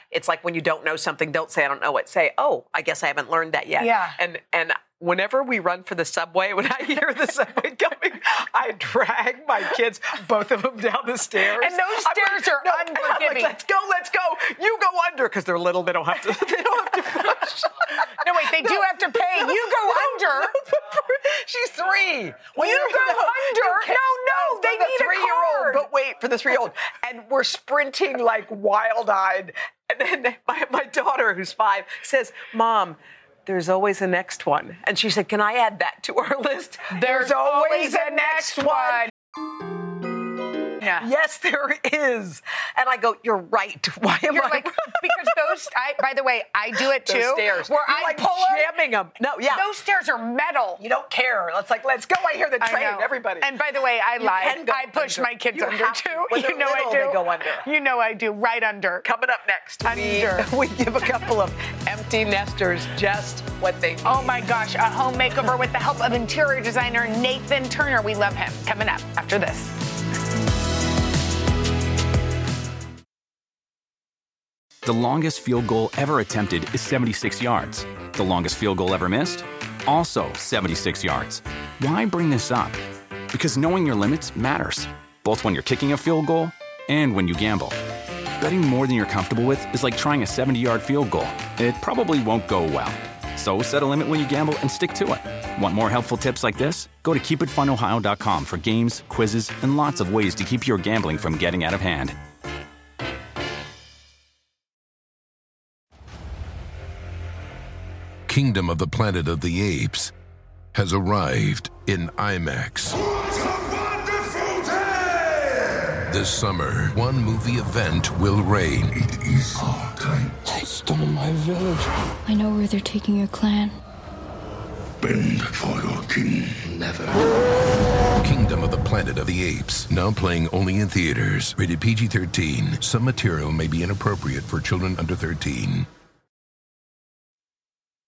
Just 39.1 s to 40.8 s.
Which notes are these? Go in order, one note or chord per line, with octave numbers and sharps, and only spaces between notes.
D#4 A5 C6 D6
F3 G4 G#4
A#3 F#4 C5 D#6 B6 D#7
F#4 C5 D#5 B5 G7
D#4 G4 A#4 D#5